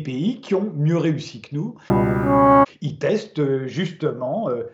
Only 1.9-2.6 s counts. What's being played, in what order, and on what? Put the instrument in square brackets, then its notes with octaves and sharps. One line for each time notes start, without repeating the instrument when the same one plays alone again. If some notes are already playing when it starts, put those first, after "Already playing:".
Already playing: [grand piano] C#2 B2 G3
[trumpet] C#4